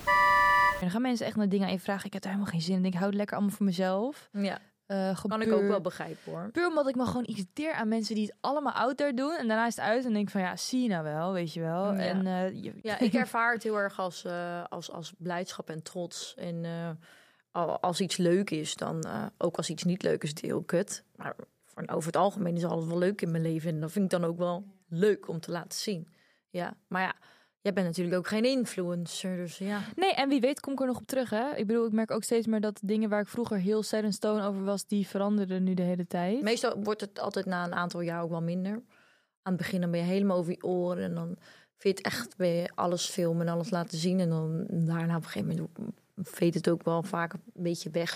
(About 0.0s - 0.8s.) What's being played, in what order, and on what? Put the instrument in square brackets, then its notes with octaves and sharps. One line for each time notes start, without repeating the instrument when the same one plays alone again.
[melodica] D5 B5